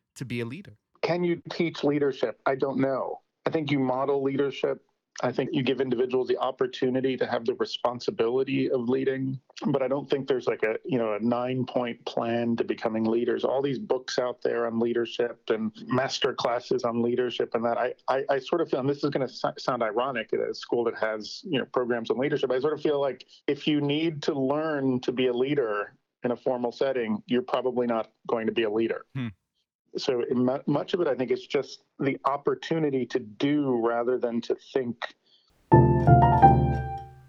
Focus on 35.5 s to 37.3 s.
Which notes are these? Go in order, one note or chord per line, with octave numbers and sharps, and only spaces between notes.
D2 C3 F3 A5
D2 C3 F3 F5
A#5
A5
D2 C3 F3 G5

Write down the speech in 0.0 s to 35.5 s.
to be a leader? Can you teach leadership? I don't know. I think you model leadership I think you give individuals the opportunity to have the responsibility of leading, but I don't think there's like a, you know, a nine-point plan to becoming leaders. All these books out there on leadership and master classes on leadership and that I I, I sort of feel and this is going to sound ironic at a school that has, you know, programs on leadership. I sort of feel like if you need to learn to be a leader in a formal setting, you're probably not going to be a leader. Hmm. So much of it, I think, is just the opportunity to do rather than to think